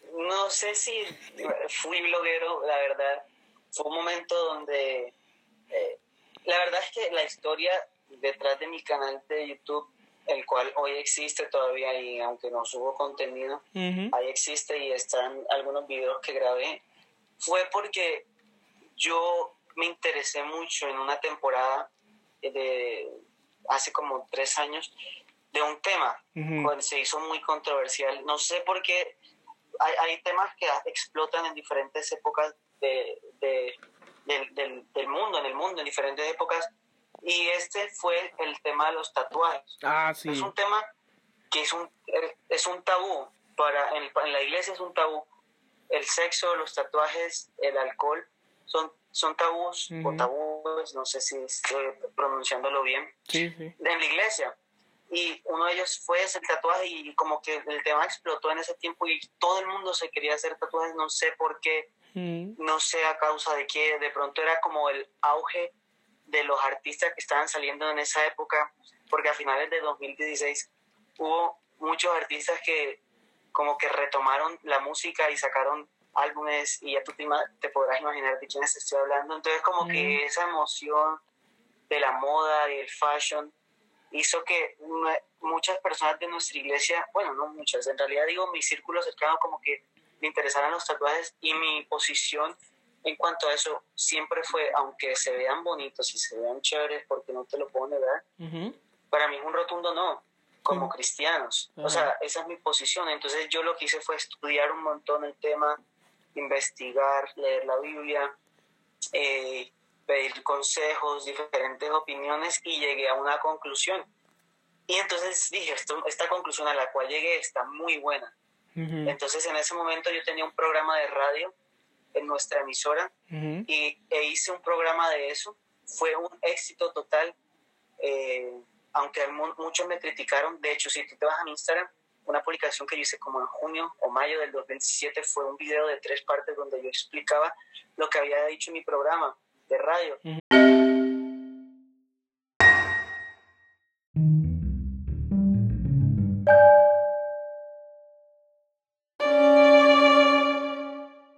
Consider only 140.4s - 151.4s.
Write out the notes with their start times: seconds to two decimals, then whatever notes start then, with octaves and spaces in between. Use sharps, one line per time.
140.51 C4 G4 D#5 E5
142.60 A#6
144.16 D#3
144.44 E2
144.62 C2
145.07 D1
145.31 G3
145.54 A2
145.70 A#1
145.85 C#3
146.01 G#2
146.18 G2
146.47 D5 G#5 G6
149.20 C#4 D5